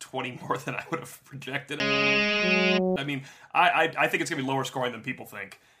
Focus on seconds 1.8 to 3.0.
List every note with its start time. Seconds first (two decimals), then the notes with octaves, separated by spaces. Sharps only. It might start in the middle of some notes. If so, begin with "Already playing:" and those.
Already playing: C#3 G#3
2.43 F#3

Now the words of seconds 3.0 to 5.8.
I mean, I I, I think it's gonna be lower scoring than people think.